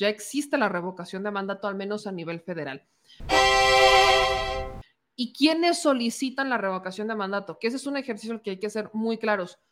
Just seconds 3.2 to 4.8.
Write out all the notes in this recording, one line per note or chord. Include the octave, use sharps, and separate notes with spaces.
G4 C5 E5 C6